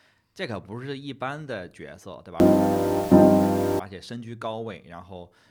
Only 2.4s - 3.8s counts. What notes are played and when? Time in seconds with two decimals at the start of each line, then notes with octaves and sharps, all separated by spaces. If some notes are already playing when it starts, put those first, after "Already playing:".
Already playing: G2 F3 C4 D#4
3.11 G2 F3 C4 D#4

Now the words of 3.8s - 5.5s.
而且身居高位，然后